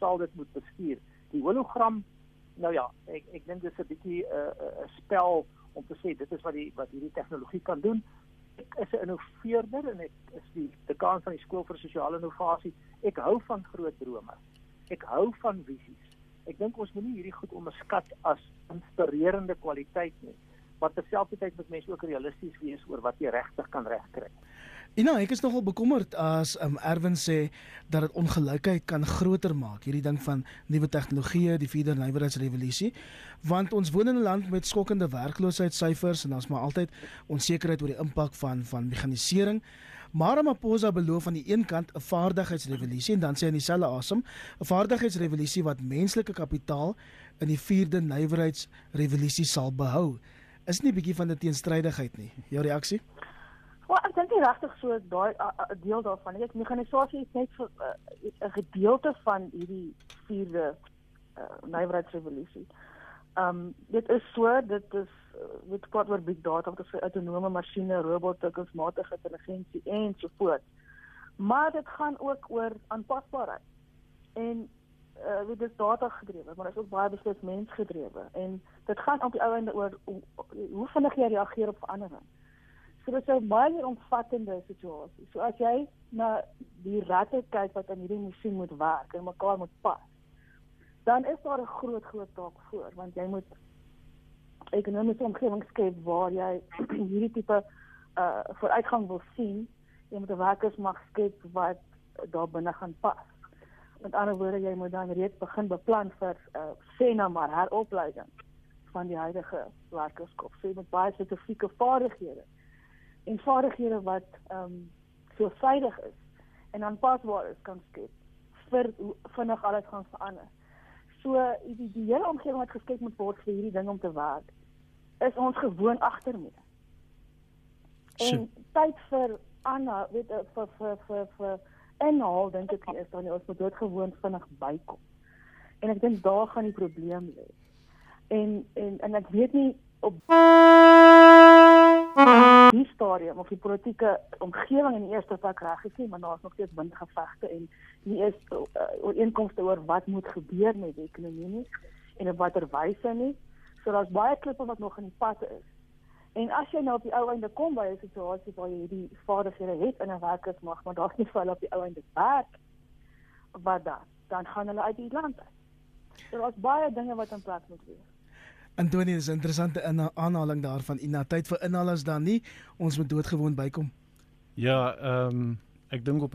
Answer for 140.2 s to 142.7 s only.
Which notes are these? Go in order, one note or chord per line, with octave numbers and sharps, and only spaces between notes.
E4
C#4
B3
A#3
B3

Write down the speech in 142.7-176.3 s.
die stadium of die politieke omgewing in die eerste plek reg is nie, maar daar's nog steeds windgevegte en nie is uh, ooreenkomste oor wat moet gebeur met die ekonomie nie en op watter wyse nie. So daar's baie klippe wat nog in die pad is. En as jy nou op die ou einde kom by 'n situasie waar jy hierdie vaardighede het in 'n werkersmag, maar daar's nie vir op die ou einde werk wat dan dan gaan hulle uit die land uit. So daar's baie dinge wat in plek moet wees. Antonie, dis 'n interessante aanhaling daarvan. Ina tyd vir inhalers dan nie. Ons moet doodgewoon bykom. Ja, ehm um, ek dink op